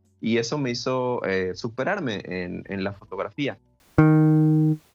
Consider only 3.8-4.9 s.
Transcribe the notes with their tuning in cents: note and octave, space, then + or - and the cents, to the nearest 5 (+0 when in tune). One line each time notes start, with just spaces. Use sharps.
D#3 -5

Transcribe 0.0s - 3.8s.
Y eso me hizo eh, superarme en, en la fotografía.